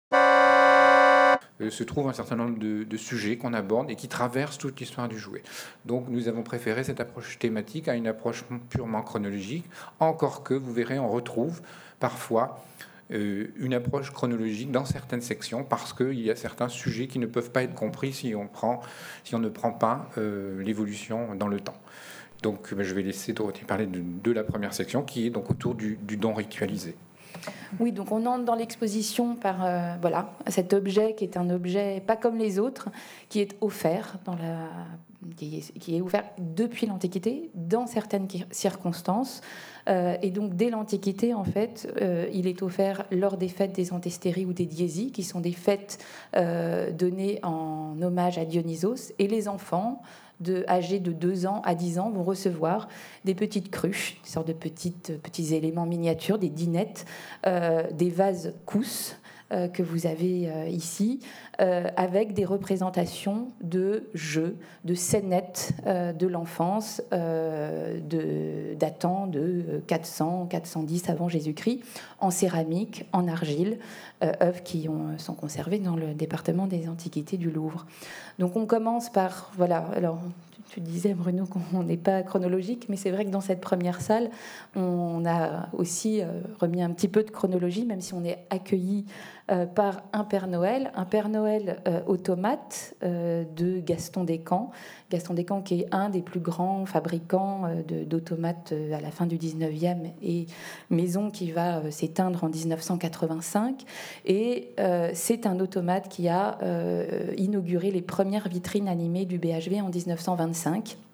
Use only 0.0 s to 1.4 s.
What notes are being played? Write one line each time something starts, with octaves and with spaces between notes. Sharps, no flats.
C#4 C5 D5 F#5 B5